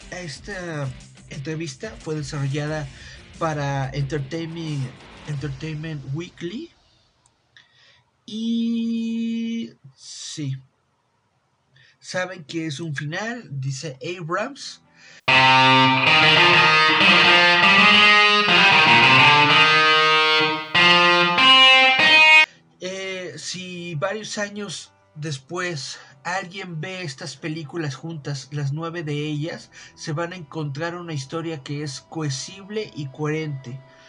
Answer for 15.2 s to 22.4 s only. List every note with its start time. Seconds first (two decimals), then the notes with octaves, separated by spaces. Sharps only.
15.28 C3
16.07 D#3
16.23 D#3
16.37 F3
16.54 D#3
17.01 G3
17.09 F3
17.16 D#3
17.24 F3
17.63 G3
17.78 G#3
17.94 G#3
18.49 F3
18.57 G3
18.72 D#3
18.87 A#2
19.03 C3
19.20 D3
19.50 D#3
20.75 F3
21.38 C4
22.00 D#4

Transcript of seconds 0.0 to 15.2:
esta entrevista fue desarrollada para Entertainment, Entertainment Weekly. Y sí, saben que es un final, dice Abrams.